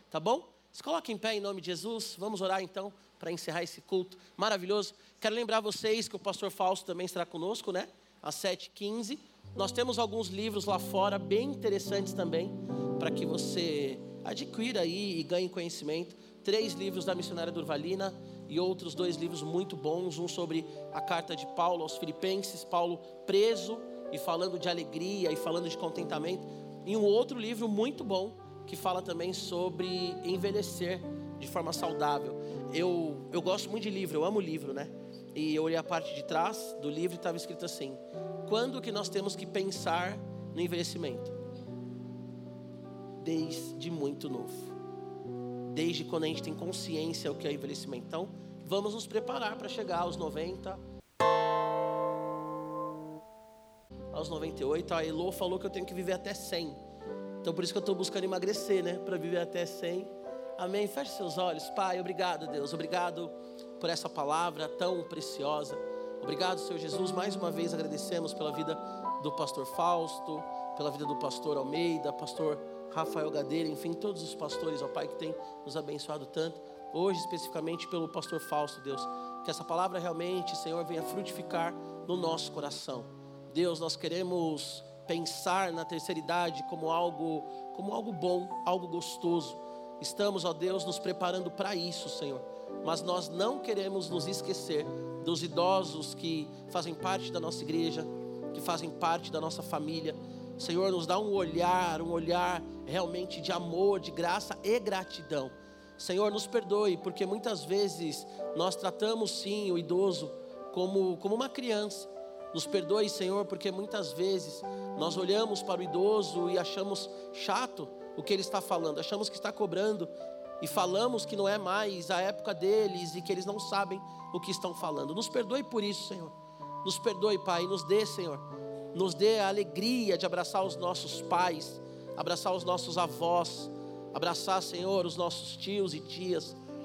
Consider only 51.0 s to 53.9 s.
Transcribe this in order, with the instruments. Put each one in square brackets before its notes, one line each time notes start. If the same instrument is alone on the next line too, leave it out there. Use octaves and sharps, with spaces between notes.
[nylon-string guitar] D#3 [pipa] A3 [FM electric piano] C5 C6